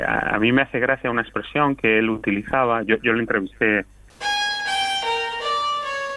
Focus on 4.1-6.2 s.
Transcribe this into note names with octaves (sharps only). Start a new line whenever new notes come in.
G#5
G5
A#4
D5
C#5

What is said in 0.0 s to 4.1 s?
A, a mí me hace gracia una expresión que él utilizaba, yo, yo lo entrevisté